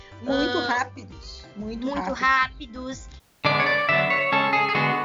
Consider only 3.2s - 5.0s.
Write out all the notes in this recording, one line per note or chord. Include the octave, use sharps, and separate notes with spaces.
D3 G#3 B3 D5
C#5
D5
D3 F#3 B3 E5
C#5
C#3 G#3 C#4 A4
G#4
G#4
D3 G#3 B3 F#4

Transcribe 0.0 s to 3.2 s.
Muito uh, rápidos. Muito, muito rápidos.